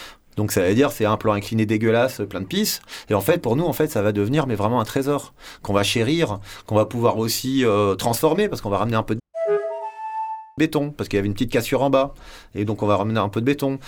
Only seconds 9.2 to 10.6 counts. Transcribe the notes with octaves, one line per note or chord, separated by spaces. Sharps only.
E5
G#4
E5
A#5
A5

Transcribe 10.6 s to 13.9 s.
béton parce qu'il y avait une petite cassure en bas et donc on va ramener un peu de béton.